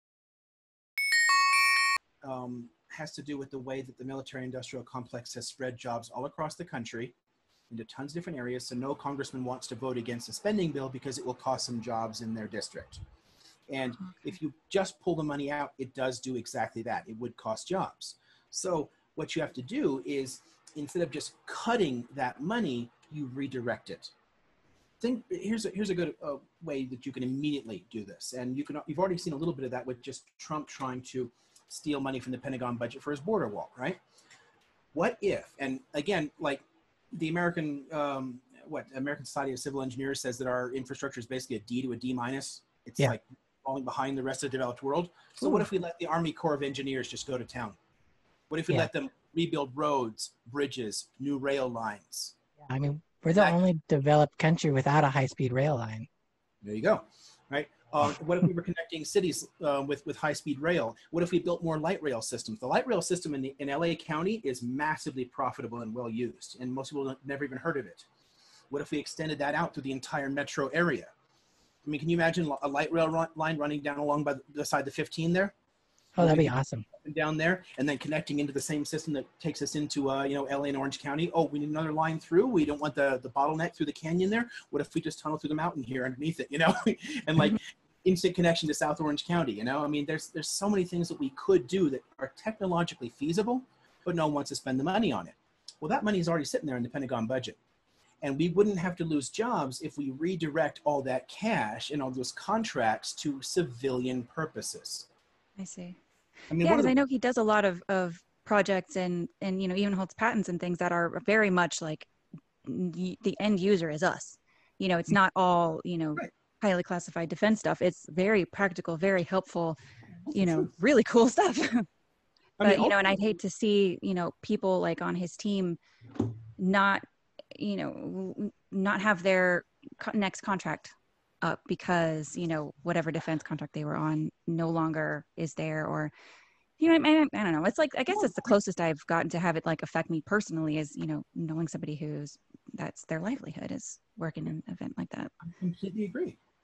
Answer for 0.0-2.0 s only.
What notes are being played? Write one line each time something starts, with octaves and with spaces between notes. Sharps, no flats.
C#7
A#6
C#6
D7
A#6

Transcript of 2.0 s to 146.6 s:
um, has to do with the way that the military industrial complex has spread jobs all across the country into tons of different areas. So, no congressman wants to vote against a spending bill because it will cost some jobs in their district. And if you just pull the money out, it does do exactly that. It would cost jobs. So, what you have to do is instead of just cutting that money, you redirect it think here's a, here's a good uh, way that you can immediately do this. And you can you've already seen a little bit of that with just trump trying to steal money from the pentagon budget for his border wall right? What if and again like the american um, what american society of civil engineers says that our infrastructure is basically a d to a d minus. It's Yeah. like falling behind the rest of the developed world. So what if we let the army corps of engineers just go to town? What if we Yeah. let them rebuild roads bridges new rail lines? I mean, we're the only developed country without a high-speed rail line. There you go. Right. Uh, what if we were connecting cities uh, with with high speed rail? What if we built more light rail systems? The light rail system in the in LA County is massively profitable and well used, and most people have never even heard of it. What if we extended that out to the entire metro area? I mean, can you imagine a light rail run, line running down along by the, the side of the 15 there? Oh, that'd be awesome. and down there and then connecting into the same system that takes us into uh, you know LA and Orange County. Oh, we need another line through. We don't want the the bottleneck through the canyon there. What if we just tunnel through the mountain here underneath it? You know, and like instant connection to South Orange County. You know, I mean, there's there's so many things that we could do that are technologically feasible, but no one wants to spend the money on it. Well, that money is already sitting there in the Pentagon budget. And we wouldn't have to lose jobs if we redirect all that cash and all those contracts to civilian purposes. i see I mean, yeah because the- i know he does a lot of of projects and and you know even holds patents and things that are very much like the end user is us. You know, it's not all you know Right. highly classified defense stuff. It's very practical, very helpful. You know, really cool stuff. I but mean, you know and i'd hate to see you know people like on his team not you know not have their co- next contract up because you know whatever defense contract they were on no longer is there or you know I, mean, I don't know it's like i guess it's the closest i've gotten to have it like affect me personally is you know knowing somebody who's that's their livelihood is working in an event like that I completely agree.